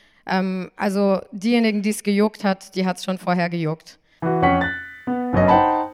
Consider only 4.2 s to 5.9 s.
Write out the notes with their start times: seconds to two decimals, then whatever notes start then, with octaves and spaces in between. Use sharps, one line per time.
4.22 E3 F#4
4.42 F2 C#4 F#5 C#6 B6
4.61 F#6 A6
5.07 B3
5.33 G1 F#2 C#4 D#5
5.48 D#4 C5 F#5 G5 A5 B5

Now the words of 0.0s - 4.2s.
Ähm, also diejenigen, die es gejuckt hat, die hat es schon vorher gejuckt.